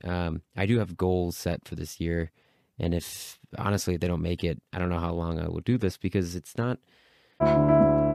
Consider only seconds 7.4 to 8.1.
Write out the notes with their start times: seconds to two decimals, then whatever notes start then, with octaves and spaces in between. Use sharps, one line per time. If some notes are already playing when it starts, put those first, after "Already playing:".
Already playing: D2 E4
7.57 D3
7.69 E4
7.80 D2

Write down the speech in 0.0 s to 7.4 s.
Um, I do have goals set for this year, and if honestly if they don't make it, I don't know how long I will do this because it's not